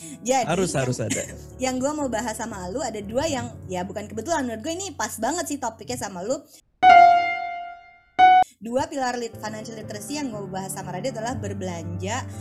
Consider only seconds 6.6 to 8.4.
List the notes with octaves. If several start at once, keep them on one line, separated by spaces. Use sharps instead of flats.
F#5
F5
F#5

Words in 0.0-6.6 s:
Jadi harus yang, harus ada. yang gue mau bahas sama lu ada dua yang ya bukan kebetulan. Menurut gue ini pas banget sih topiknya sama lu.